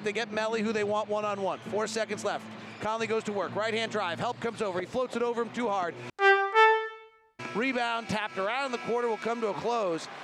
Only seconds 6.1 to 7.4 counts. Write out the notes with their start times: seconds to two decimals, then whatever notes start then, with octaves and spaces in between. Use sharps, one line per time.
6.20 G4
6.54 A4